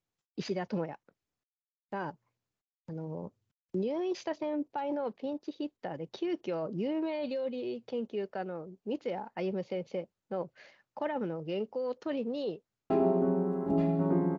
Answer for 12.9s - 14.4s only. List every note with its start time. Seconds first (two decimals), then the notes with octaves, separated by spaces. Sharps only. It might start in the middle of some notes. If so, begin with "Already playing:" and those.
Already playing: F3 G#3 C4 E4 G4
13.00 F#3
13.22 F#3
13.66 E3 G#3 C#4
13.99 F#3
14.10 F3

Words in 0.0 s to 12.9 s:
石田智也が、あの、入院した先輩のピンチヒッターで急遽有名料理研究家の三谷歩先生のコラムの原稿を取りに